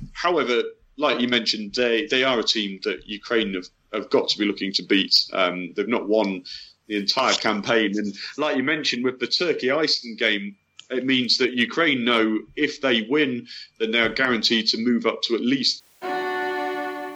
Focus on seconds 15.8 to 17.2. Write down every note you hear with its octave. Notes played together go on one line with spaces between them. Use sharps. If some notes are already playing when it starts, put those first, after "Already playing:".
D4 F#4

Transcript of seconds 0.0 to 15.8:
however, like you mentioned, they they are a team that Ukraine have have got to be looking to beat. Um, they've not won the entire campaign, and like you mentioned with the Turkey Iceland game, it means that Ukraine know if they win, then they're guaranteed to move up to at least